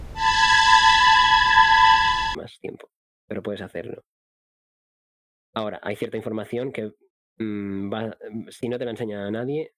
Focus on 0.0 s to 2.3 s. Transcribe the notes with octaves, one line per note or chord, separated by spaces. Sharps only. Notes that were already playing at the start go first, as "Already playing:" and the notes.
A5 B5 G#6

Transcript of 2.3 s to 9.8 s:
más tiempo, pero puedes hacerlo. Ahora, hay cierta información que mm, va- si no te la enseña nadie,